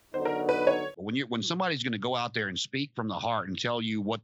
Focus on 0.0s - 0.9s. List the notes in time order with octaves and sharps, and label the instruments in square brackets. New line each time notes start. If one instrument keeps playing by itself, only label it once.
[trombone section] D3 F#3 B3 D#4 [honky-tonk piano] C5
[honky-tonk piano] A#4
B4
C#5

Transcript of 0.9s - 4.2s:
But when you when hmm. somebody's going to go out there and speak from the heart and tell you what